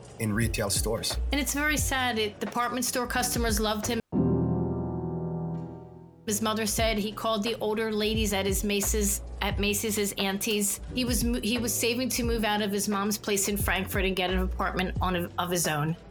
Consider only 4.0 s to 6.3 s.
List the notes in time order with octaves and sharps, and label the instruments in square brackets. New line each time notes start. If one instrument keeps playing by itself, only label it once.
[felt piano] E2 B2 F3 G3 C4